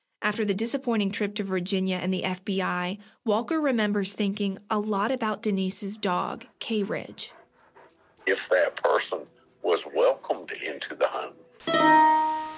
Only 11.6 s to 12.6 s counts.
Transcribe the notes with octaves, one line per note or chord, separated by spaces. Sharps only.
E5
D#5
D#4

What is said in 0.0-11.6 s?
After the disappointing trip to Virginia and the FBI, Walker remembers thinking a lot about Denise's dog, K Ridge. If that person was welcomed into the home,